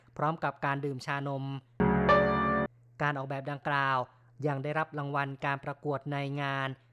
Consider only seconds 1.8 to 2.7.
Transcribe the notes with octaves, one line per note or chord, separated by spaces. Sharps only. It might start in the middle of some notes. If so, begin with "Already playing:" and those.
Already playing: D2 C#3 F#3
D5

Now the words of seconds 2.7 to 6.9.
การออกแบบดังกล่าวยังได้รับรางวัลการประกวดในงาน